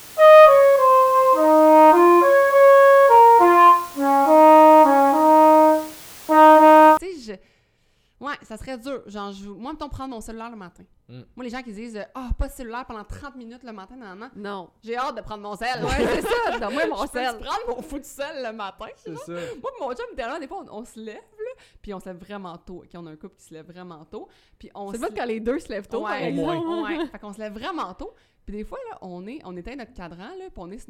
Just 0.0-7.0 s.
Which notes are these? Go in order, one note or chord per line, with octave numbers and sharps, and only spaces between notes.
D#5
C#5
C5
D#4
F4
C#5
C#5
A#4
F4
C#4
D#4
C#4
D#4
D#4
D#4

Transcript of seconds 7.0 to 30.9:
Tu sais, je. Ouais, ça serait dur. Genre, je... moi, mettons, prendre mon cellulaire le matin. Mm. Moi, les gens qui disent Ah, pas de cellulaire pendant 30 minutes le matin, non, non. Non. J'ai hâte de prendre mon sel. Ouais, c'est ça. Donne-moi mon je peux sel. prendre mon foot de sel le matin. C'est ça. Moi, mon chum, littéralement, des fois, on, on se lève, là, puis on se lève vraiment tôt. OK, on a un couple qui se lève vraiment tôt, puis on C'est pas quand les deux se lèvent tôt, par Ouais, exemple. ouais. Fait qu'on se lève vraiment tôt. Puis des fois, là, on, est, on éteint notre cadran, là, puis on est sur